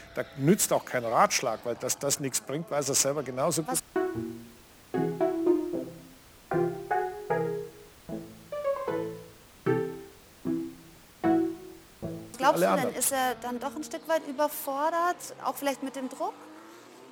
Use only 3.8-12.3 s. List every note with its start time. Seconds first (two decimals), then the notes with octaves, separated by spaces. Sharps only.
3.96 E4 F#4
4.15 A#2
4.94 C3 E3 F#4 G#4
5.20 E4 F#4
5.46 D#4 F4
5.73 C3 E3
6.51 C3 E3 F4 G4
6.91 F#4 G#4
7.30 C3 E3 G#4 A#4
8.09 A2 E3
8.52 D5
8.64 C#5
8.76 C5
8.88 A2 E3 A4 B4
9.66 C3 E3 G4 A4
10.45 C3 E3
11.24 A2 E3 E4 F#4
12.03 A2 E3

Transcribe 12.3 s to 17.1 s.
gut wie alle du anderen. Denn? Ist er dann doch ein Stück weit überfordert, auch vielleicht mit dem Druck?